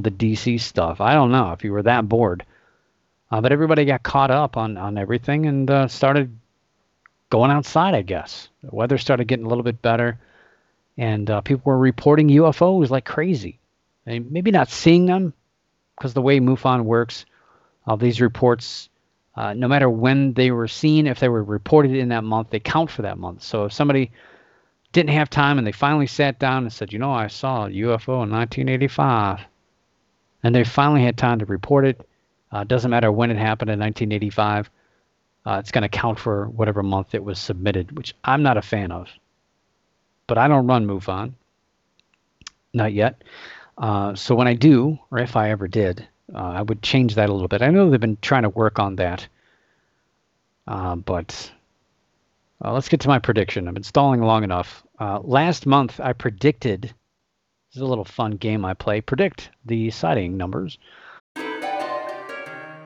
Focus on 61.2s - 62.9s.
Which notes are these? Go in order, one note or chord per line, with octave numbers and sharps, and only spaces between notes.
D#4 E4 G#4 A4 B4
B4 D5 F#5 G5
F4 D5 D#5 A5
G4
A#4 C#5
D#3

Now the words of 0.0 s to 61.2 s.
the DC stuff. I don't know if you were that bored. Uh, but everybody got caught up on, on everything and uh, started going outside, I guess. The weather started getting a little bit better, and uh, people were reporting UFOs like crazy. And maybe not seeing them, because the way MUFON works, all these reports uh, no matter when they were seen, if they were reported in that month, they count for that month. So if somebody didn't have time and they finally sat down and said, you know, I saw a UFO in 1985, and they finally had time to report it, uh, doesn't matter when it happened in 1985, uh, it's going to count for whatever month it was submitted, which I'm not a fan of. But I don't run MUFON, not yet. Uh, so when I do, or if I ever did, uh, I would change that a little bit. I know they've been trying to work on that, uh, but uh, let's get to my prediction. I've been stalling long enough. Uh, last month, I predicted. This is a little fun game I play. Predict the sighting numbers.